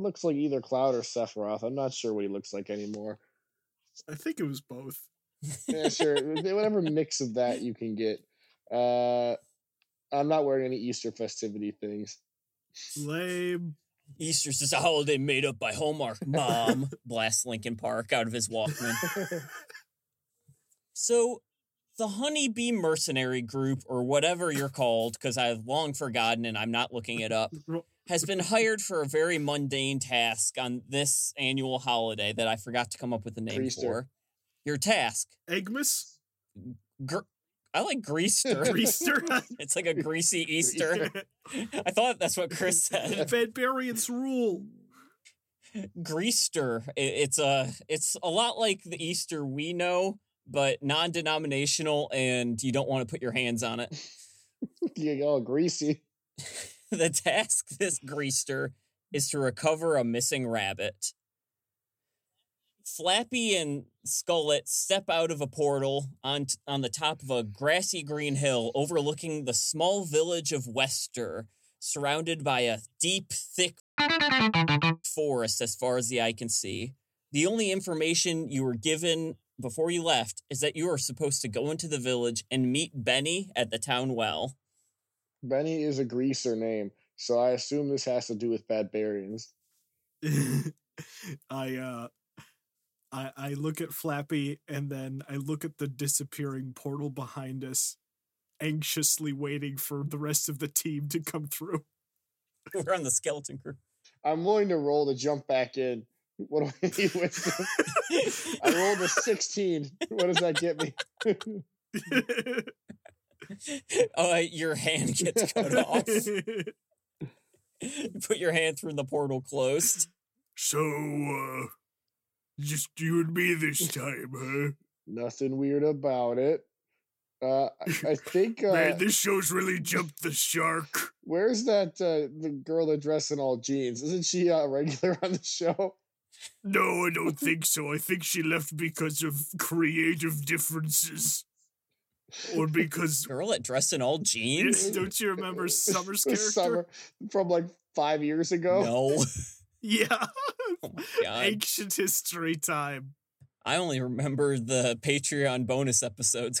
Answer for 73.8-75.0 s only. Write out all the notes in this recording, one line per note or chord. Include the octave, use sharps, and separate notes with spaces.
D4
E4
D4
C4
A3
E3
D3
E3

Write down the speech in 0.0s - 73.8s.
looks like either Cloud or Sephiroth. I'm not sure what he looks like anymore. I think it was both. Yeah, sure. Whatever mix of that you can get. Uh, I'm not wearing any Easter festivity things. Lame. Easter's is a holiday made up by Hallmark. Mom blasts Linkin Park out of his Walkman. So, the Honeybee Mercenary Group, or whatever you're called, because I've long forgotten and I'm not looking it up, has been hired for a very mundane task on this annual holiday that I forgot to come up with a name Greaster. for. Your task. Eggmas? Gr- I like Greaster. Greaster? it's like a greasy Easter. I thought that's what Chris said. Barbarians rule. Greaster. I- It's a it's a lot like the Easter we know, but non-denominational, and you don't want to put your hands on it. you go greasy. the task this Greaster is to recover a missing rabbit. Flappy and Skullet step out of a portal on on the top of a grassy green hill overlooking the small village of Wester, surrounded by a deep, thick